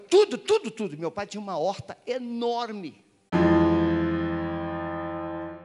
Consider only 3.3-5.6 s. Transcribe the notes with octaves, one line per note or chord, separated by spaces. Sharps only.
F2 E3 F3 G#3